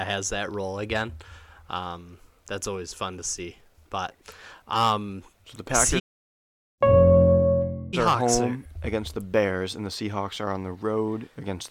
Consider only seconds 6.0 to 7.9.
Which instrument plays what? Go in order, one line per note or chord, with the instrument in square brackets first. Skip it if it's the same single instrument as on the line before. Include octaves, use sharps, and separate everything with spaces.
[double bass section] F1 [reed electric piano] C#5